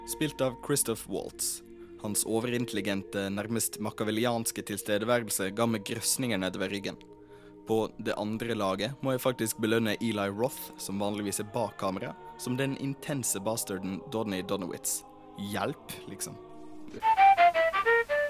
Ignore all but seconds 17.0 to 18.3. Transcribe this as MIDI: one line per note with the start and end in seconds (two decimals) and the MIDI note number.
17.03 17.13 81
17.17 17.32 79
17.37 17.48 77
17.54 17.69 76
17.73 17.81 86
17.85 18.01 70
18.09 18.25 74